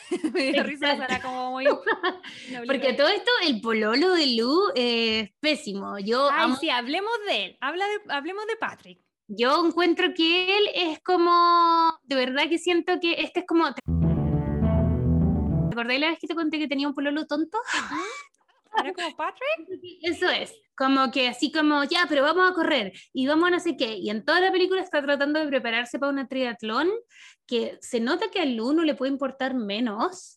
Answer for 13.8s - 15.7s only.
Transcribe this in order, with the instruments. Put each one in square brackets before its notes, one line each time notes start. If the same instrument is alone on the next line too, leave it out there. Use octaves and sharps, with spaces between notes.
[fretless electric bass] E2
D2 E3
D3
D3
D2
E2 A3
B2
B2
E2
D2 G3
D3
D3 E3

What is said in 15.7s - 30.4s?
acordás la vez que te conté que tenía un pololo tonto? ¿Era como Patrick? Eso es, como que así como, ya, pero vamos a correr y vamos a no sé qué. Y en toda la película está tratando de prepararse para una triatlón que se nota que a Lu no le puede importar menos.